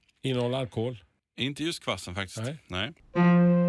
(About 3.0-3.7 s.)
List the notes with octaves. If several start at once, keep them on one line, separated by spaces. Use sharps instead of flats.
F3 C5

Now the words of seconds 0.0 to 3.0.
Innehåller alkohol. Inte just kvassen faktiskt. Nej. Nej.